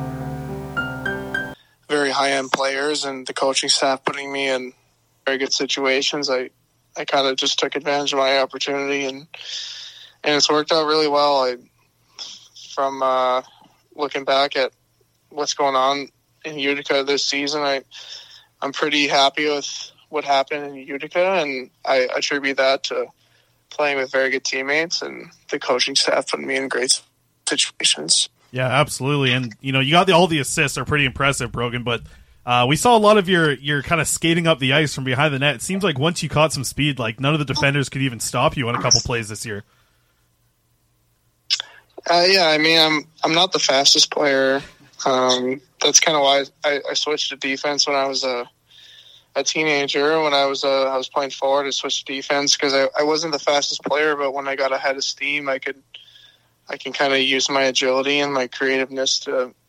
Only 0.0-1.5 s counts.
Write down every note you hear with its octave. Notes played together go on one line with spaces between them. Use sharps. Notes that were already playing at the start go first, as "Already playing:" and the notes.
Already playing: D2 C3
D2
G3
C3 F6
G3 G6
G6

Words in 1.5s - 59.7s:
very high end players and the coaching staff putting me in very good situations, I I kind of just took advantage of my opportunity and and it's worked out really well. I from uh, looking back at what's going on in Utica this season, I I'm pretty happy with what happened in Utica, and I attribute that to playing with very good teammates and the coaching staff putting me in great situations. Yeah, absolutely. And you know, you got the, all the assists are pretty impressive, Brogan. But uh, we saw a lot of your your kind of skating up the ice from behind the net. It seems like once you caught some speed, like none of the defenders could even stop you on a couple plays this year. Uh, yeah, I mean, I'm I'm not the fastest player. Um, that's kind of why I, I switched to defense when I was a a teenager. When I was uh, I was playing forward, I switched to defense because I, I wasn't the fastest player. But when I got ahead of steam, I could I can kind of use my agility and my creativeness to